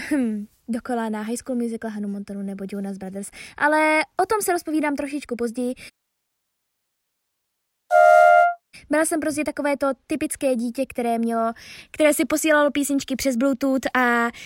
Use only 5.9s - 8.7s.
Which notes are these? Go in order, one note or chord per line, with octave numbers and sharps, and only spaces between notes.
D#5 F5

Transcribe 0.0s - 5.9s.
Hm, dokola na High School Musical Hanu Montanu nebo Jonas Brothers, ale o tom se rozpovídám trošičku později.